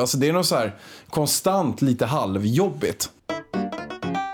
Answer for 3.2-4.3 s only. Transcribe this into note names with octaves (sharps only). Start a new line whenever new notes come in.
D3 E4
G3 A#3 D4 F#4
E4
D2 F4
F#4
C#3 F3 F#4
G4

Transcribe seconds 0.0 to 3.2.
Alltså det är något så här konstant lite halvjobbigt.